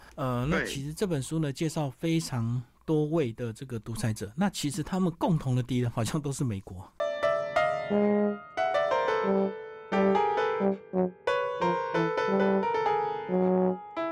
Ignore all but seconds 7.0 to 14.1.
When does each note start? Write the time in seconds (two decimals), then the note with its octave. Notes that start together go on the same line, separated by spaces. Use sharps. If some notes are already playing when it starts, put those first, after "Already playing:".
Already playing: D5 E5
7.23 D5 E5
7.56 D#5 F5
7.90 G#3
8.57 E5 F#5
8.74 D5 E5
8.91 A#4 C5
9.08 A4 B4
9.25 G3
9.92 G3 G4 A4
10.15 G#4 A#4
10.37 A4 B4
10.60 G3
10.93 F#3
11.27 B4 C#5
11.60 F3 A#4 C5
11.94 E3 A4 B4
12.17 A4 B4
12.28 G3
12.40 A4 B4
12.63 A#4
12.74 A4
12.85 G#4 A#4
13.29 F#3
13.97 E4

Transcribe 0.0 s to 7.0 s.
呃，那其实这本书呢介绍非常多位的这个独裁者，那其实他们共同的敌人好像都是美国。